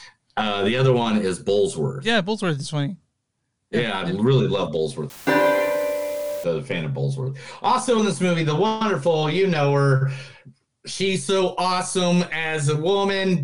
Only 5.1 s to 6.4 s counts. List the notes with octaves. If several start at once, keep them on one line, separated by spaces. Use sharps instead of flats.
D4 G4 B4 C5 D5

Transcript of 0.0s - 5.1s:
Uh, the other one is Bulworth. Yeah, Bulworth is funny. Yeah, I really love Bulworth.